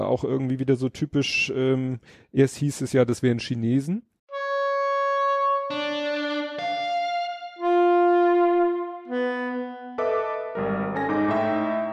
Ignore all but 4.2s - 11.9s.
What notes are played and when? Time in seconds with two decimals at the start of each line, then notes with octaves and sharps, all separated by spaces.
4.32 C#5
5.70 D4
6.59 F5
7.59 F4
9.08 B3
9.98 A4 B4 D#5 E5 D6
10.55 G#1 G3 A#4
10.95 C#4 A4 G#5 A#6
11.09 G#2 D#4 D6
11.28 A2 D#4 E5 G5